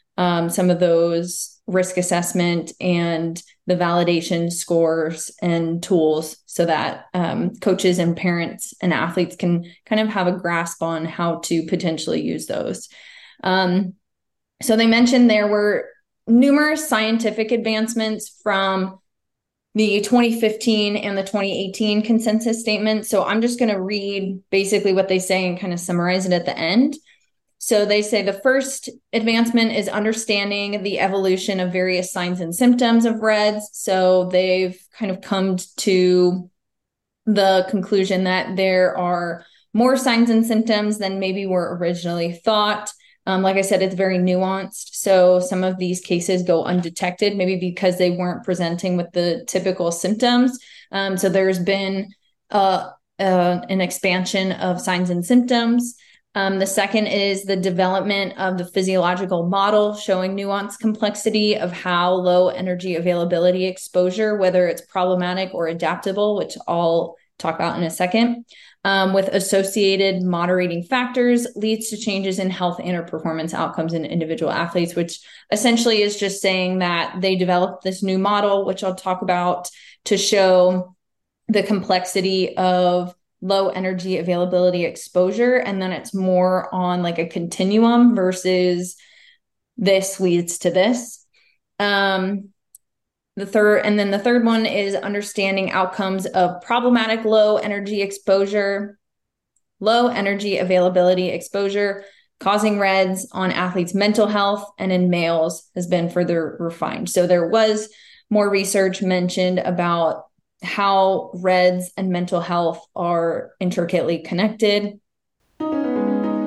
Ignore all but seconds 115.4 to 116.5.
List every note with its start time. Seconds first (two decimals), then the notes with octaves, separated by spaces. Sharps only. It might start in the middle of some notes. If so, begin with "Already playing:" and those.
115.60 D#4
115.72 C#4
115.84 B3
115.96 G#3
116.07 C#4
116.24 D#4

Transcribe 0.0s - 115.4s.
um, some of those risk assessment and the validation scores and tools so that um, coaches and parents and athletes can kind of have a grasp on how to potentially use those. Um, so they mentioned there were numerous scientific advancements from the 2015 and the 2018 consensus statement. So I'm just going to read basically what they say and kind of summarize it at the end. So they say the first advancement is understanding the evolution of various signs and symptoms of REDS. So they've kind of come to the conclusion that there are more signs and symptoms than maybe were originally thought. Um, like I said, it's very nuanced. So some of these cases go undetected, maybe because they weren't presenting with the typical symptoms. Um, so there's been uh, uh, an expansion of signs and symptoms. Um, the second is the development of the physiological model showing nuanced complexity of how low energy availability exposure, whether it's problematic or adaptable, which I'll talk about in a second, um, with associated moderating factors leads to changes in health and or performance outcomes in individual athletes, which essentially is just saying that they developed this new model, which I'll talk about to show the complexity of low energy availability exposure. And then it's more on like a continuum versus this leads to this. Um the third and then the third one is understanding outcomes of problematic low energy exposure low energy availability exposure. Causing reds on athletes mental health and in males has been further refined. So there was more research mentioned about how reds and mental health are intricately connected